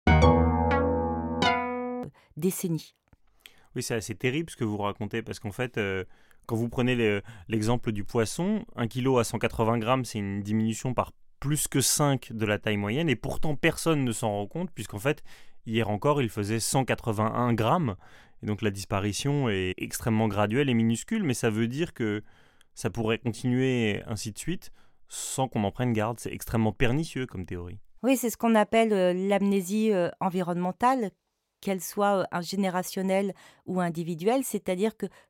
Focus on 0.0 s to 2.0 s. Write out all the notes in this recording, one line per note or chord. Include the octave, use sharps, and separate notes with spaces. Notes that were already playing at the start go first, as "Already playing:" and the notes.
D#2 D#3 A#3 F#5
E2 C#6
C#4
B3 F5 F#5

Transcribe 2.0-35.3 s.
décennies. Oui, c'est assez terrible ce que vous racontez parce qu'en fait, euh, Quand vous prenez l'exemple du poisson, 1 kg à 180 grammes, c'est une diminution par plus que 5 de la taille moyenne, et pourtant personne ne s'en rend compte, puisqu'en fait, hier encore, il faisait 181 grammes, et donc la disparition est extrêmement graduelle et minuscule, mais ça veut dire que ça pourrait continuer ainsi de suite sans qu'on en prenne garde. C'est extrêmement pernicieux comme théorie. Oui, c'est ce qu'on appelle euh, l'amnésie euh, environnementale, qu'elle soit euh, générationnelle ou individuelle, c'est-à-dire que